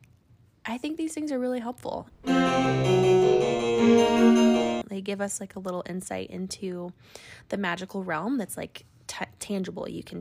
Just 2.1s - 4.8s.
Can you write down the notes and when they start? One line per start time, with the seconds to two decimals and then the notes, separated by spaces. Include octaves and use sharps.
2.27 F3 C4
2.46 C3
2.64 C2
2.84 F#3
3.03 F#3
3.22 C#2
3.41 A#2
3.59 A#2
3.78 G#2 A#3
3.98 D#4
4.17 F#4
4.36 D#4
4.54 A#2